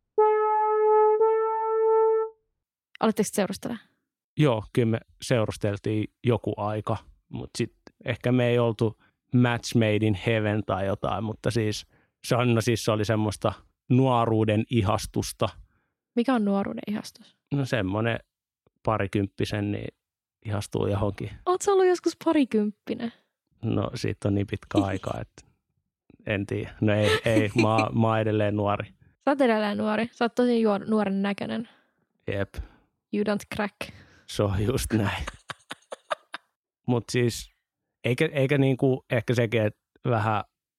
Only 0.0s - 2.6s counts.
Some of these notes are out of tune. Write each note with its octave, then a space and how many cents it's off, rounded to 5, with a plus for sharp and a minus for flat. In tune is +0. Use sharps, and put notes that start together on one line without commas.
A4 -45
A4 +10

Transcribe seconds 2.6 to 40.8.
Aletteko seurustella? Joo, kyllä me seurusteltiin joku aika, mutta sitten ehkä me ei oltu match made in heaven tai jotain, mutta siis se, on, no siis se oli semmoista nuoruuden ihastusta. Mikä on nuoruuden ihastus? No semmoinen parikymppisen, niin ihastuu johonkin. Oletko ollut joskus parikymppinen? No siitä on niin pitkä aika, että en tiedä. No ei, ei mä, mä oon edelleen nuori. Sä oot edelleen nuori. Sä oot tosi juor, nuoren näköinen. Jep. You don't crack. Se on just näin. Mutta siis, eikä, eikä niinku ehkä sekin, että vähän,